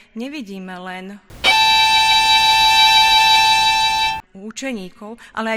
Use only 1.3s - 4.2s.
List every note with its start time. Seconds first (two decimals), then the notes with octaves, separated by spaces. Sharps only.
1.44 G5 A5